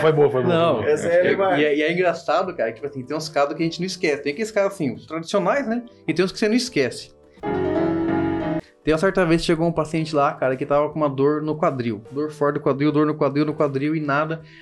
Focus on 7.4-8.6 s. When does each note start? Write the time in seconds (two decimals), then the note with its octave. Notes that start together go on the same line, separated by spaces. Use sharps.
7.43 F#2 C#3 E3 G#4
7.54 F#4
7.64 D#4
7.75 F#2 C#3 E3 E4
8.08 F#2 C#3 E3
8.40 C#3 E3 D#4